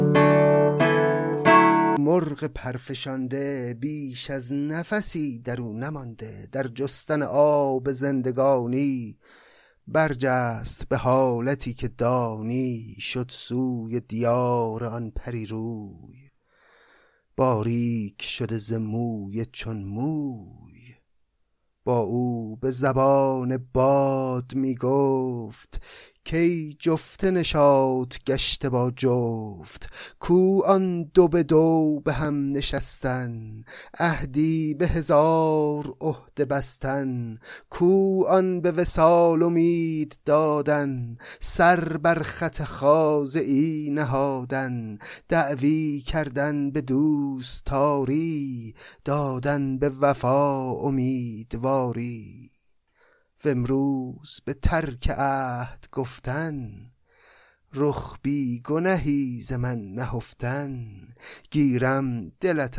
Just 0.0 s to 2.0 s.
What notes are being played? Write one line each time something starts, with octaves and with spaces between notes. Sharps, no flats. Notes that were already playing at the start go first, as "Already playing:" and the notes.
Already playing: D3 F#3
E3 A3 D4 A4
E3 B3 E4 A4
F#3 A3 E4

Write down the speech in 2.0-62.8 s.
مرغ پرفشانده بیش از نفسی در او نمانده. در جستن آب زندگانی برجست به حالتی که دانی. شد سوی دیار آن پری روی. باریک شده زموی چون موی. با او به زبان باد می گفت کی جفته نشاد گشته با جفت. کو آن دو به دو به هم نشستن. عهدی به هزار عهده بستن. کو آن به وصال امید دادن. سر بر خط ای نهادن. دعوی کردن به دوستاری. دادن به وفا امیدواری. و امروز به ترک عهد گفتن رخ بی گنهی ز من نهفتن. گیرم دلت